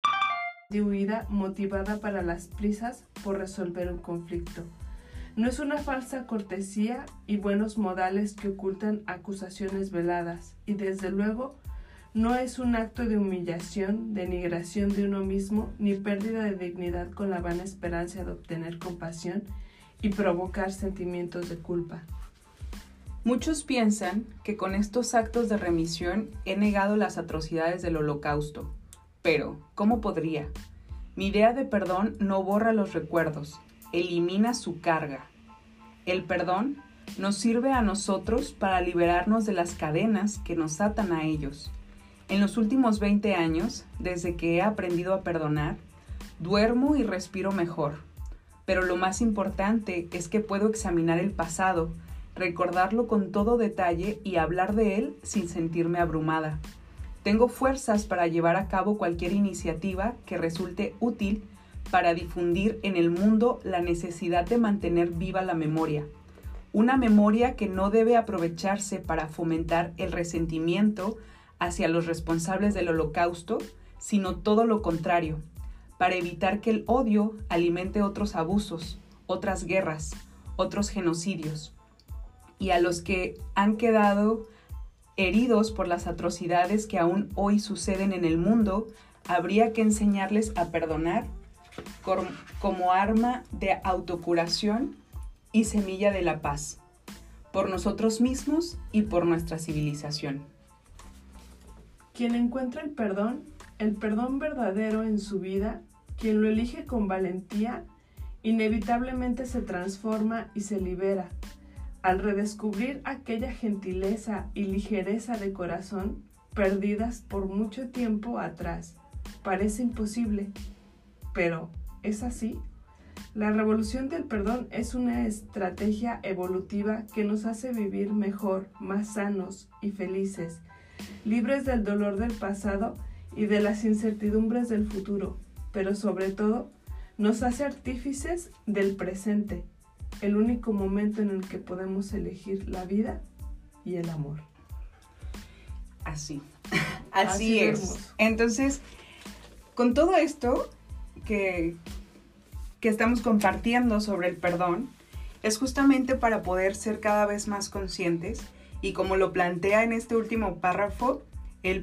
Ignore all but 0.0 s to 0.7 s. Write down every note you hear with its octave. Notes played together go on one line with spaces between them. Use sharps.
D6
G5
D6
F5